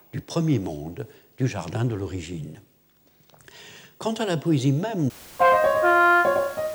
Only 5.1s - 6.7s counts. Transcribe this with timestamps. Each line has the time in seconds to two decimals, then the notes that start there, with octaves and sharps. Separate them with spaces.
5.40 C5 F5
5.52 D#5
5.64 C#5
5.75 D#5
5.83 F4
6.25 C#5
6.36 C#5
6.57 D#5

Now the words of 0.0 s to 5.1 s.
du premier monde, du jardin de l'origine. Quant à la poésie même